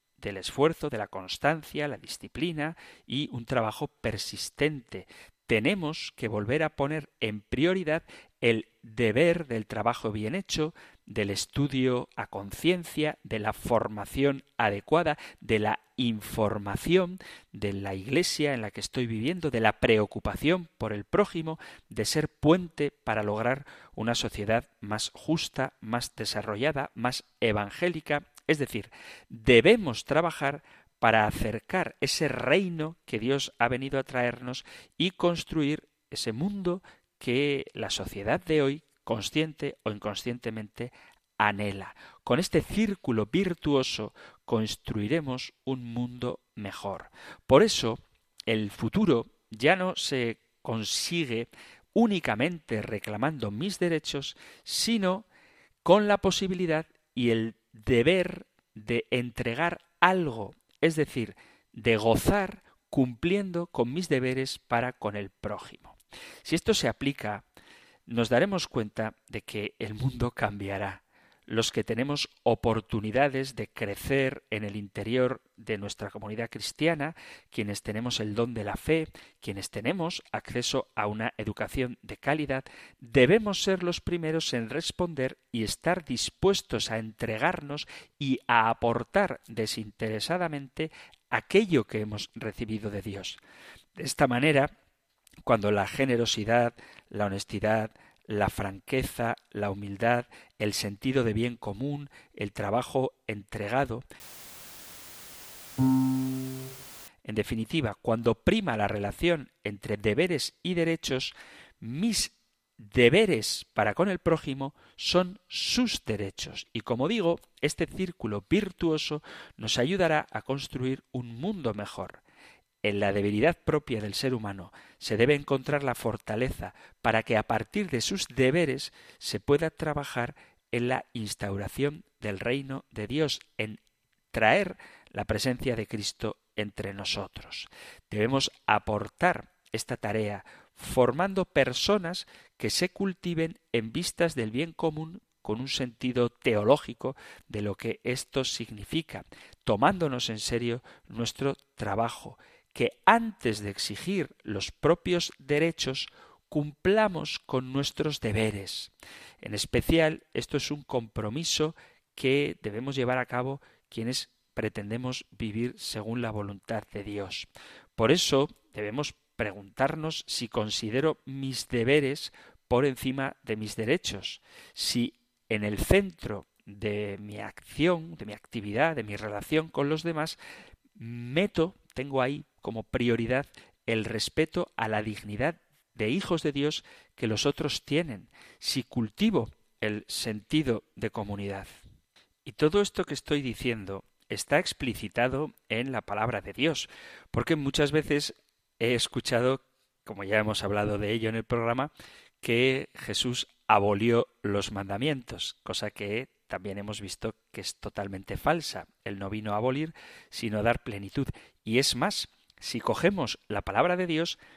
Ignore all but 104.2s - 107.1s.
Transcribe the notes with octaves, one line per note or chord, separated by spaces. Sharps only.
C3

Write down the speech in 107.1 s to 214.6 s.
en definitiva, cuando prima la relación entre deberes y derechos, mis deberes para con el prójimo son sus derechos. Y como digo, este círculo virtuoso nos ayudará a construir un mundo mejor. En la debilidad propia del ser humano se debe encontrar la fortaleza para que a partir de sus deberes se pueda trabajar en la instauración del reino de Dios, en traer la presencia de Cristo entre nosotros. Debemos aportar esta tarea formando personas que se cultiven en vistas del bien común con un sentido teológico de lo que esto significa, tomándonos en serio nuestro trabajo que antes de exigir los propios derechos cumplamos con nuestros deberes. En especial, esto es un compromiso que debemos llevar a cabo quienes pretendemos vivir según la voluntad de Dios. Por eso debemos preguntarnos si considero mis deberes por encima de mis derechos, si en el centro de mi acción, de mi actividad, de mi relación con los demás, meto, tengo ahí como prioridad el respeto a la dignidad de hijos de Dios que los otros tienen, si cultivo el sentido de comunidad. Y todo esto que estoy diciendo está explicitado en la palabra de Dios, porque muchas veces he escuchado, como ya hemos hablado de ello en el programa, que Jesús abolió los mandamientos, cosa que también hemos visto que es totalmente falsa. Él no vino a abolir, sino a dar plenitud. Y es más, si cogemos la palabra de Dios,